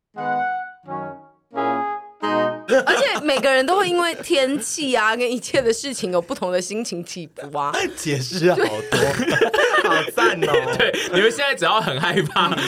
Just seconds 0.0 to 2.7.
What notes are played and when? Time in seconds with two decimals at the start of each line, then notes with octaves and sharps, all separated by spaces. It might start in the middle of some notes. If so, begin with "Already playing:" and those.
0.17 D#3 G#3 B3 F#5
0.86 F#2 D#3 F#3 C#4
1.54 A#2 A#3 C#4 E4 G#4
2.23 B2 G#3 D#4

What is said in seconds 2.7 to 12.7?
而且每个人都会因为天气啊，跟一切的事情有不同的心情起伏啊。解释好多，好赞哦！对，你们现在只要很害怕